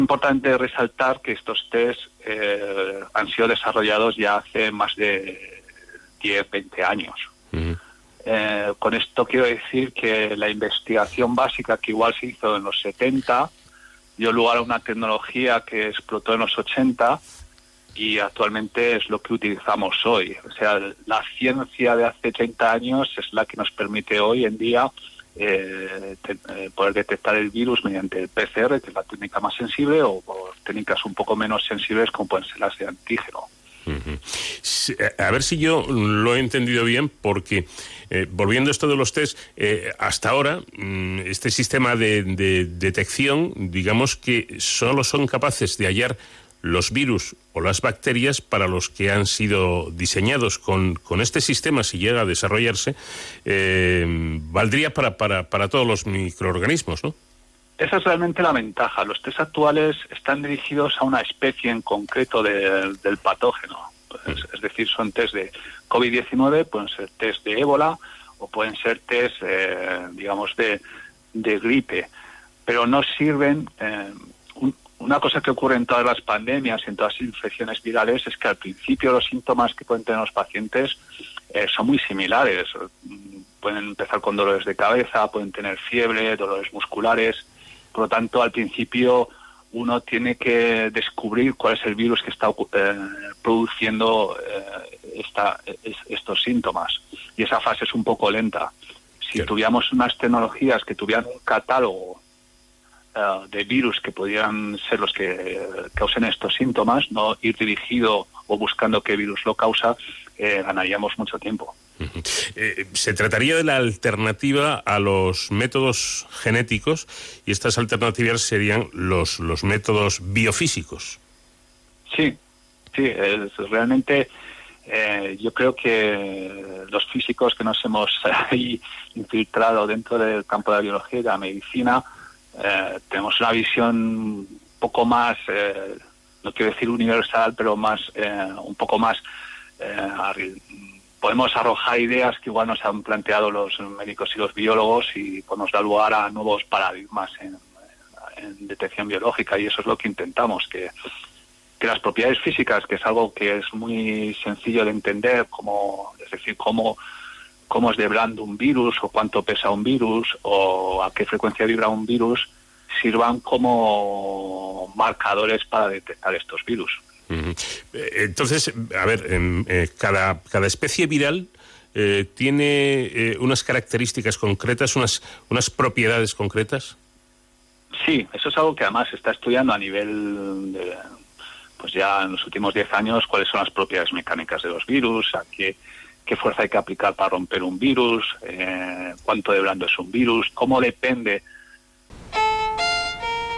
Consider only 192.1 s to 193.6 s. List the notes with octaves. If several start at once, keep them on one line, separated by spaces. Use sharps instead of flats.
A4
F5
A#4